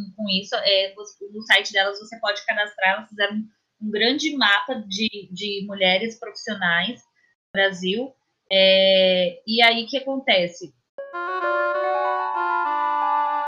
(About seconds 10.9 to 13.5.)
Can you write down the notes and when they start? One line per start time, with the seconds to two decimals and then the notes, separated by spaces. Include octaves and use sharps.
10.98 C#5
11.13 F4
11.28 F#4 C#5
11.41 F4 D5
11.59 D5
11.74 F#4 D5
11.84 F#5
11.95 G#5
12.05 B5
12.19 A5
12.35 F4 A5
12.50 B5
12.65 D4 A5
12.81 B5
12.91 A5
13.02 G#5
13.12 A5
13.26 G#5